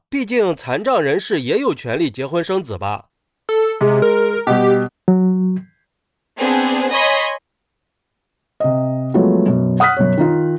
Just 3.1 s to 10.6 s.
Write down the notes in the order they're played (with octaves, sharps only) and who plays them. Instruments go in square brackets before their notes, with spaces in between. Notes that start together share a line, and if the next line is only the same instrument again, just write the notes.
[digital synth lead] A4
[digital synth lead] C3 [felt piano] G#3
[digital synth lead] A#4
[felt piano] B2 G3 [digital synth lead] G4
[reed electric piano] F#3
[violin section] B3 C4 D4 G#4
C#5 D#5 G#5 B5 C6
[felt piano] C3 D#5
F3 F#3 G#3 A3 B3
F#2 B2
F#5 D#6 F6 F#6 B6
F#2 B2 C#5
D#3 D#4 F4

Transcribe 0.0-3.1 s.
毕竟残障人士也有权利结婚生子吧？